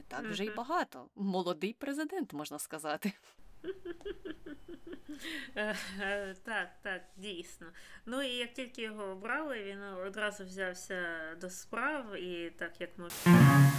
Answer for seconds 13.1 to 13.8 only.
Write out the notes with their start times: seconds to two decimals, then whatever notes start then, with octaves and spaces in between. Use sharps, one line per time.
13.26 F3
13.33 A#2
13.40 C#3